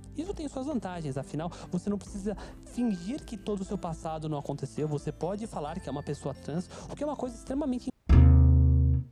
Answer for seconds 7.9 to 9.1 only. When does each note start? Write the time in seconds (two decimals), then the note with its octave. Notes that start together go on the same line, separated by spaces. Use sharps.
8.09 D#2 C3